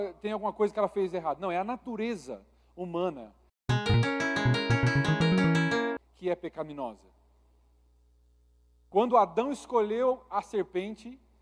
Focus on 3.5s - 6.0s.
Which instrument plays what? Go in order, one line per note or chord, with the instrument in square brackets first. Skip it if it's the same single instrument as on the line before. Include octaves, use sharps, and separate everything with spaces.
[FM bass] B2 [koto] G#3
[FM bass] G#2 [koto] A#4
[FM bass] A#2
[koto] C#4
E4
G#3
[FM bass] B2
[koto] A#4
[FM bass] A#2 [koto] C#4
[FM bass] B2
[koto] E4
[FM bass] C#3
[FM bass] D#3 [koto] G#3
[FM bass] E3 [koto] A#4
[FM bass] F#3
[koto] C#4
[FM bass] E3
[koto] E4
A#3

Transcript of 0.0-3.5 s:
tem alguma coisa que ela fez errado. Não, é a natureza humana